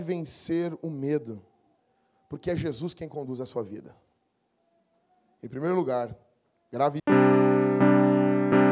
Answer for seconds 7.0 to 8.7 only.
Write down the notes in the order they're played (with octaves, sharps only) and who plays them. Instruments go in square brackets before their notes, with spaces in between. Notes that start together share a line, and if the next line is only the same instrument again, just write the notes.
[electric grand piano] C3 G3 D4
C3 G3 D4
C3 G3 D4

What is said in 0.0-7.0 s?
vencer o medo, porque é Jesus quem conduz a sua vida. Em primeiro lugar, grave